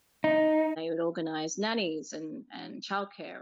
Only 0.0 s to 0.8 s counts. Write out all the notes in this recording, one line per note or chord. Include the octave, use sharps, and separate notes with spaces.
D#4